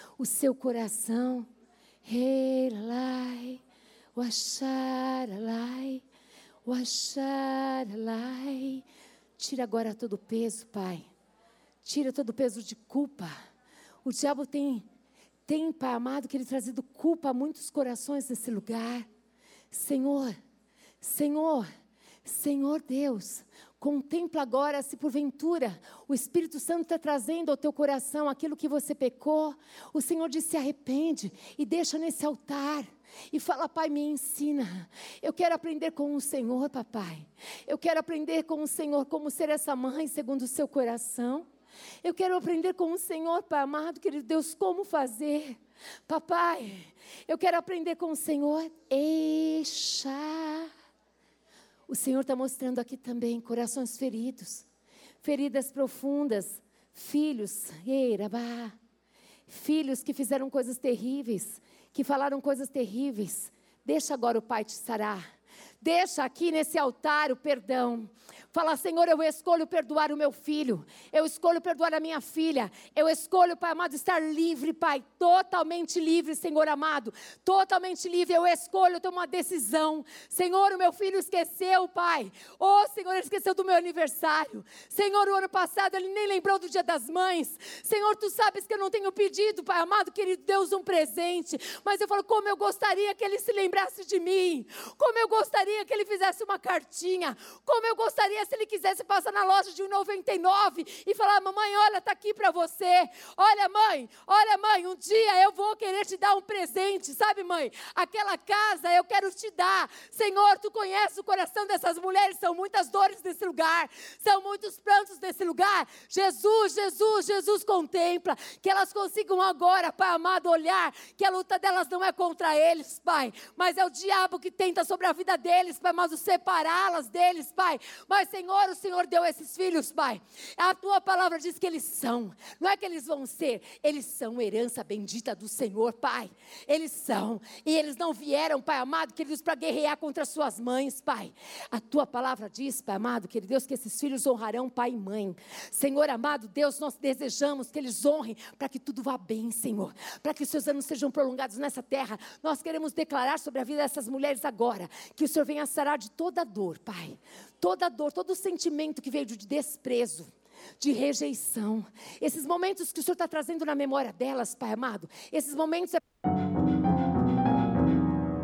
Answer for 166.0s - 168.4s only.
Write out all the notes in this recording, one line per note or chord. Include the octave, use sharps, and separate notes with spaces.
G2 D3 F#3 F#5
E2 C3 D#3 F#3
F2 C#3 F3 G5
C2 B2 F#3
G5
C2 A#2 F#3 G#5
E2 C3 D#3 F#3